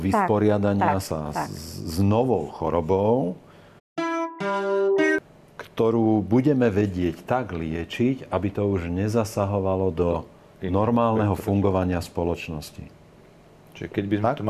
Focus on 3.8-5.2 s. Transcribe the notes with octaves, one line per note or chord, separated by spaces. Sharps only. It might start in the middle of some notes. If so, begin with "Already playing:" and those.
E4
G3
D#4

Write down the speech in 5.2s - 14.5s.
ktorú budeme vedieť tak liečiť, aby to už nezasahovalo do normálneho fungovania spoločnosti. Čiže keď by sme tak? to